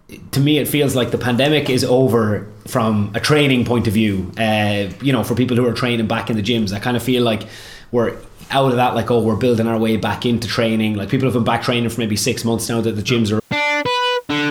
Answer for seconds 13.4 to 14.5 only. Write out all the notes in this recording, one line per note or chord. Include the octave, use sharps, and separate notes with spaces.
D4
B4
D3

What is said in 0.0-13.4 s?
to me, it feels like the pandemic is over from a training point of view. Uh, you know, for people who are training back in the gyms, I kind of feel like we're out of that. Like, oh, we're building our way back into training. Like people have been back training for maybe six months now that the gyms are